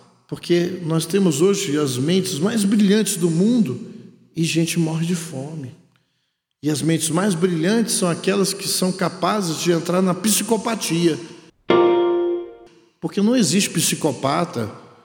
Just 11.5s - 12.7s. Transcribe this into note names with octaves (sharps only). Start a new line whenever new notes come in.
F4 G4 A#4 C5 D5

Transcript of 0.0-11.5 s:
porque nós temos hoje as mentes mais brilhantes do mundo e gente morre de fome. E as mentes mais brilhantes são aquelas que são capazes de entrar na psicopatia,